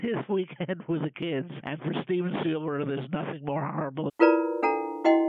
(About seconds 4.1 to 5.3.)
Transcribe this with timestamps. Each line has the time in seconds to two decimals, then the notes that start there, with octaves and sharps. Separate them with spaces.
4.19 E4 F4 A#4 B4 D5 A#5
4.63 D4 A4 F#5 A#5
5.04 E4 F#4 D#5 F#5 G5 C6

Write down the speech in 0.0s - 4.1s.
his weekend with the kids. And for Steven Spielberg, there's nothing more horrible